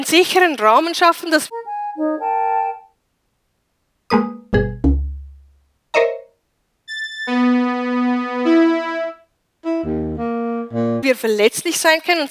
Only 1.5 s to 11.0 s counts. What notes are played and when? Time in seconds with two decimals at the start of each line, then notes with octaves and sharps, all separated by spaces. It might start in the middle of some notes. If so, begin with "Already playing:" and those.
1.51 A#4 A#5
1.66 G#5
1.97 D#4 C#5
2.20 A#4 G5 A5
4.10 G#3 A#3 B4 D#6
4.53 G1 B2 G#4
4.84 C#2
5.94 A#4 C5 C#5 D#5 E5 A#5
6.88 A6
7.27 B3
8.45 E4
9.65 E4
9.84 D#2
10.17 A#3
10.73 A#2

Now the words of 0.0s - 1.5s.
sicheren Rahmen schaffen, dass